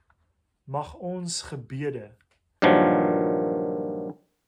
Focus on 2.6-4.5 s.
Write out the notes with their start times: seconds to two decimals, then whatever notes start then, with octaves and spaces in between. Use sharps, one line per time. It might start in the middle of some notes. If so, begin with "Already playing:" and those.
2.62 G2 A#2 D#3 F3 F#3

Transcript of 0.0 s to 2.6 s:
Mag ons gebede